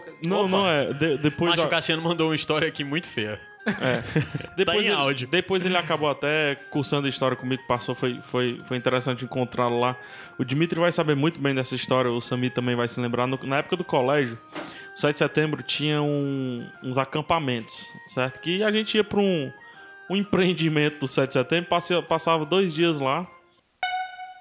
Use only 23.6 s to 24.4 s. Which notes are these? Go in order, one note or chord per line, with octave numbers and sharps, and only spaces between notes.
F#5